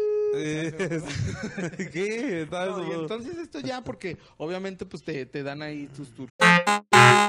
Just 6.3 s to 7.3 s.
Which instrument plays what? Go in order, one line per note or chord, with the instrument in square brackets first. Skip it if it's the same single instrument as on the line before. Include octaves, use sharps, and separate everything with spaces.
[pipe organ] F3 [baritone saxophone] A3
[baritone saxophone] G#3
[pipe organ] B2 [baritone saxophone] G#3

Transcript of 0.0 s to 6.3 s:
¿Qué? Estás- No, y entonces esto ya porque obviamente pues te, te dan ahí tus, tus